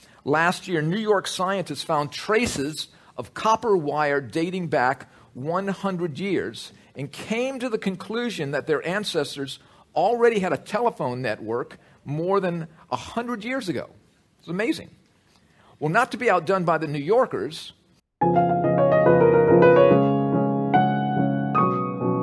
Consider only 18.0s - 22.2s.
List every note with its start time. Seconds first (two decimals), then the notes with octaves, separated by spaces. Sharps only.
18.21 F2 C#3 F3 B3 G#5
18.36 F5
18.49 F5
18.64 F2 C#3 F3 B3 D#5
18.78 C#5
18.92 D#5
19.06 F2 C#3 F3 B3 B4
19.20 A#4
19.34 A#4
19.47 F2 C#3 F3 B3 A#4
19.62 B4
19.76 C#5
19.90 C#3 G#3 C#4
20.32 C#3 G#3 C#4
20.74 C#3 G#3 C#4 F#5
21.16 C#3 G#3 C#4
21.55 D#6
21.58 B2 F#3 C#4 C#6
22.01 B2 F#3 C#4